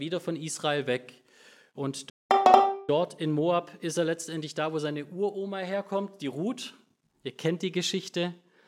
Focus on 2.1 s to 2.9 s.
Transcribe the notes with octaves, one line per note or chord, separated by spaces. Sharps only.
G4
F#4
G4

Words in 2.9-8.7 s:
dort in Moab ist er letztendlich da, wo seine Uroma herkommt, die Ruth. Ihr kennt die Geschichte.